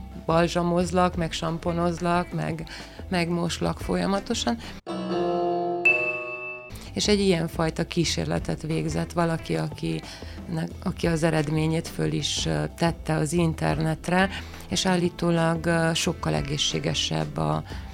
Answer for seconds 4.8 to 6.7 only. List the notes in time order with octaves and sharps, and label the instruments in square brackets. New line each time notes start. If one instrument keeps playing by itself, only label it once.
[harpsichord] B1 E4
C2 F3
[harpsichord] B2 [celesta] E7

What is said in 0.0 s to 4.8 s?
balzsamozlak, meg samponozlak, meg, meg moslak folyamatosan,